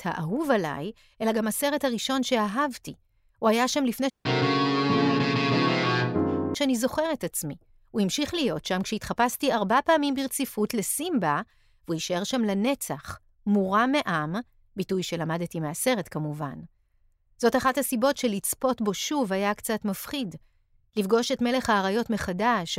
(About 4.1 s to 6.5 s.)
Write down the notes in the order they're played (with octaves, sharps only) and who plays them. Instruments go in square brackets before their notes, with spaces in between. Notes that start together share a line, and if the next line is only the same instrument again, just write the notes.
[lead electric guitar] C3 [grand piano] F#3 A3 D4 F#4 A#4
[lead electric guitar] C#3
[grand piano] A#2 F3 A3 C4
[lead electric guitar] C#3
C#3
[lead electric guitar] C#3 [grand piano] F3 G#3 B3 D#4 G#4
[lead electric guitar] C3
B2
[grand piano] F#2 D#3 G#3 C4 F4